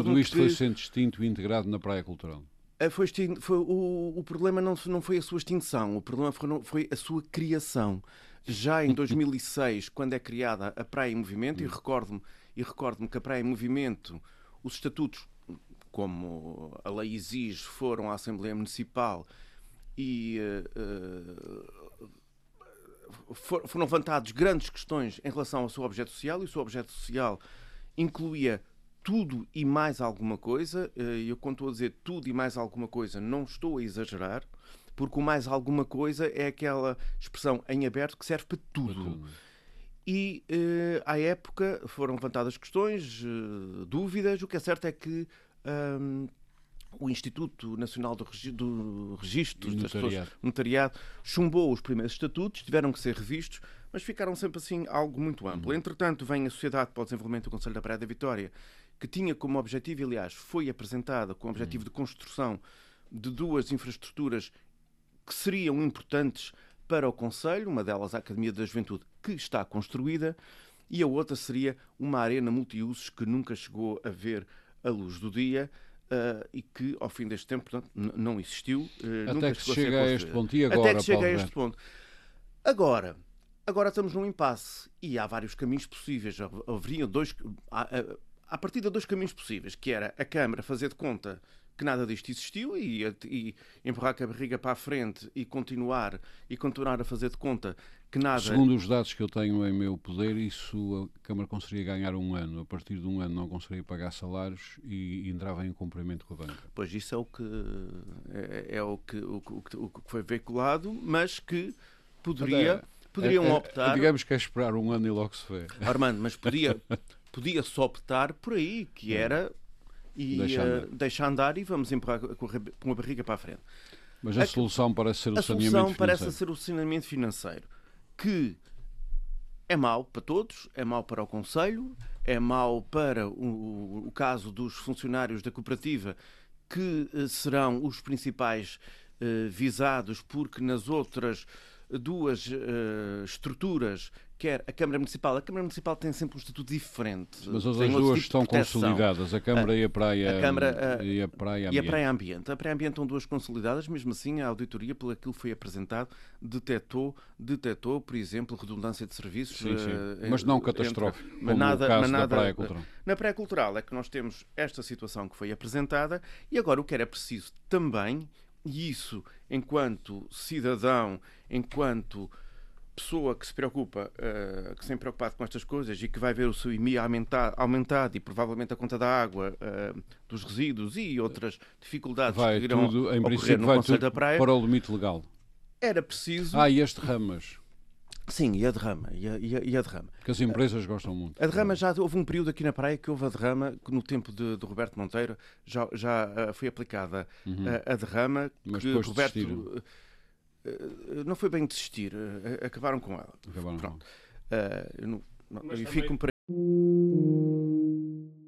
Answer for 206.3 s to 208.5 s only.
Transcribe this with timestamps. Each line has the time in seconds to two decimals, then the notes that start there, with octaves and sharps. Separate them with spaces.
206.49 F3
207.12 D#3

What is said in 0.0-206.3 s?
Tudo isto que... foi sendo extinto e integrado na Praia Cultural. Eh, foi, foi o, o, problema não, não foi a sua extinção, o problema foi, foi a sua criação. Já em 2006, quando é criada a Praia em Movimento, e hum. recordo-me e recordo que a Praia em Movimento, os estatutos como a lei exige, foram à Assembleia Municipal e uh, uh, foram levantadas grandes questões em relação ao seu objeto social e o seu objeto social incluía tudo e mais alguma coisa. E eu, quando estou a dizer tudo e mais alguma coisa, não estou a exagerar, porque o mais alguma coisa é aquela expressão em aberto que serve para tudo. E uh, à época foram levantadas questões, uh, dúvidas. O que é certo é que um, o Instituto Nacional do, Regi do Registro das Pessoas, notariado, chumbou os primeiros estatutos, tiveram que ser revistos, mas ficaram sempre assim algo muito amplo. Uhum. Entretanto, vem a Sociedade para o Desenvolvimento do Conselho da Praia da Vitória, que tinha como objetivo, aliás, foi apresentada com o objetivo uhum. de construção de duas infraestruturas que seriam importantes para o Conselho, uma delas a Academia da Juventude, que está construída, e a outra seria uma arena multiusos que nunca chegou a ver a luz do dia. Uh, e que ao fim deste tempo portanto, não existiu. Uh, Até que chega a, este ponto. E agora, Até que chega a este ponto. Agora, agora estamos num impasse e há vários caminhos possíveis. Haveria dois, a partir de dois caminhos possíveis, que era a Câmara fazer de conta que nada disto existiu e, e, empurrar com a barriga para a frente e continuar e continuar a fazer de conta que nada. Segundo os dados que eu tenho em meu poder, isso a Câmara conseguiria ganhar um ano. A partir de um ano não conseguiria pagar salários e entrava em cumprimento com a banca. Pois isso é o que é, é o, que, o, que, o que foi veiculado, mas que poderia. poderiam é, é, optar. Digamos que é esperar um ano e logo se vê. Armando, mas podia, podia-se optar por aí, que era e deixa andar, uh, deixa andar e vamos empurrar com a barriga para a frente. Mas a, a solução parece ser o saneamento financeiro. A solução parece ser o saneamento financeiro, que é mau para todos, é mau para o Conselho, é mau para o, o caso dos funcionários da cooperativa, que uh, serão os principais uh, visados, porque nas outras duas uh, estruturas quer a Câmara Municipal. A Câmara Municipal tem sempre um estatuto diferente. Mas as duas tipo estão consolidadas, a Câmara a, e a Praia a Câmara, a, e a Praia Ambiente. E a Praia Ambiente. A Praia Ambiente estão duas consolidadas, mesmo assim a auditoria, pelo aquilo que foi apresentado, detectou, detectou, por exemplo, redundância de serviços. Sim, sim. Uh, mas não catastrófico, entre, mas nada, mas nada, Praia Cultural. Na Praia Cultural é que nós temos esta situação que foi apresentada e agora o que era preciso também, e isso enquanto cidadão, enquanto pessoa que se preocupa, uh, que se tem preocupado com estas coisas e que vai ver o seu IMI aumentar, aumentado e provavelmente a conta da água, uh, dos resíduos e outras dificuldades vai que irão tudo, em princípio, no Conselho da Praia, para o limite legal. Era preciso... Ah, e as derramas? Sim, e a derrama, e a, e a, derrama. Porque as empresas uh, gostam muito. A derrama já houve um período aqui na praia que houve a derrama, que no tempo de, de Roberto Monteiro já, já uh, foi aplicada uhum. a, a derrama. Mas que depois Roberto, eh, não foi bem desistir, eh, acabaram com ela. Acabaram Pronto. Uh, não, não, mas e ficam por